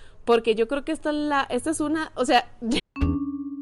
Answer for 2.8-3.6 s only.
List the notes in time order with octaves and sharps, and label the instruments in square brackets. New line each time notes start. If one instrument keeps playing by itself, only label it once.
[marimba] C#4
[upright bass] E2 [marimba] D4